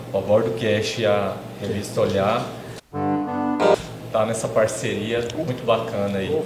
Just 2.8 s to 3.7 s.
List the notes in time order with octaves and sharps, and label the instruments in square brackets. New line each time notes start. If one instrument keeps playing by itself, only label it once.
[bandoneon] G2 D3
B3 D4
[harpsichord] G#2 G3 [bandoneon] F3 A#4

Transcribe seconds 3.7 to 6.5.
tá nessa parceria muito bacana aí.